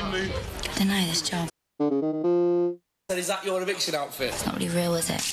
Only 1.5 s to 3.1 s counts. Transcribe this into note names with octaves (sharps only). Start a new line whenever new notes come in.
D3
C#3
D#3
D#3
F3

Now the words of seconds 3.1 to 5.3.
Is that your eviction outfit? It's not really real, is it?